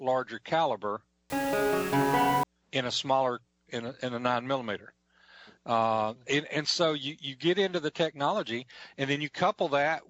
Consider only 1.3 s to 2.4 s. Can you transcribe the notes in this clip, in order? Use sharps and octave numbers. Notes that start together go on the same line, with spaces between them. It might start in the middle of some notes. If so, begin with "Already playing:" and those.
C#4
G#3
F#3
C#3
B3